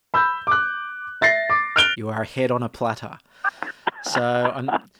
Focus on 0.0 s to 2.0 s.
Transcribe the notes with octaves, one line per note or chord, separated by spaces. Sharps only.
B5 E6 G6
D6 F#6
E5 A6 A#6 C7
D6
F6 F#6 D7 F7 G7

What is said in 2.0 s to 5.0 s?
You are a head on a platter. So, um,